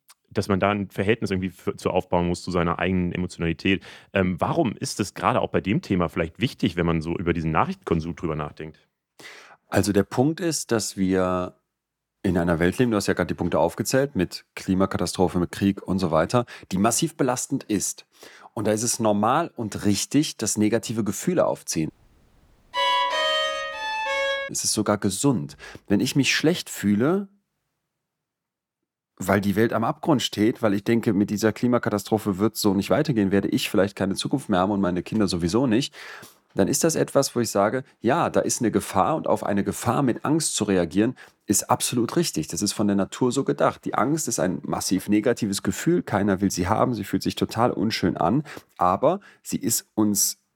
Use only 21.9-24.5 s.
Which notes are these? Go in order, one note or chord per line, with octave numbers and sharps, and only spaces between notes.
C#5 B5
C#5 D#5
A5
C#5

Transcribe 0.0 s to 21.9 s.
dass man da ein Verhältnis irgendwie für, zu aufbauen muss zu seiner eigenen Emotionalität. Ähm, warum ist es gerade auch bei dem Thema vielleicht wichtig, wenn man so über diesen Nachrichtenkonsum drüber nachdenkt? Also der Punkt ist, dass wir in einer Welt leben, du hast ja gerade die Punkte aufgezählt, mit Klimakatastrophe, mit Krieg und so weiter, die massiv belastend ist. Und da ist es normal und richtig, dass negative Gefühle aufziehen.